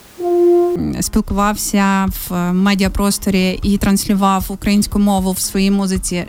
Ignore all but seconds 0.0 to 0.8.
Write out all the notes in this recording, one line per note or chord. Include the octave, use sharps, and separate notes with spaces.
F4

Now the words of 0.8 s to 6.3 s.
спілкувався в медіапросторі і транслював українську мову в своїй музиці.